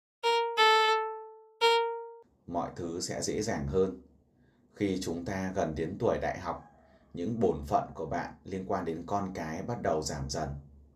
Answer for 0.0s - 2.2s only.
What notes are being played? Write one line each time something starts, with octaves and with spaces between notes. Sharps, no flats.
A#4
A4
A#4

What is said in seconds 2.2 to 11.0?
mọi thứ sẽ dễ dàng hơn. Khi chúng ta gần đến tuổi đại học, những bổn phận của bạn liên quan đến con cái bắt đầu giảm dần.